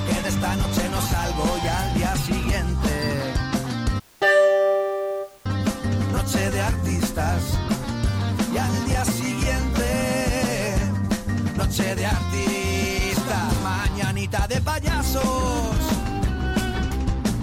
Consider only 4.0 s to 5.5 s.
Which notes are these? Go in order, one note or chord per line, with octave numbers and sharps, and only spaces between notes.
G4 D5